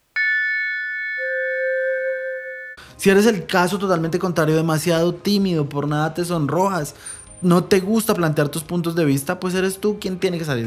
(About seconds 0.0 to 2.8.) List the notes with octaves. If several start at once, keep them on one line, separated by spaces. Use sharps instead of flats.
F#6 A6 C#7
C5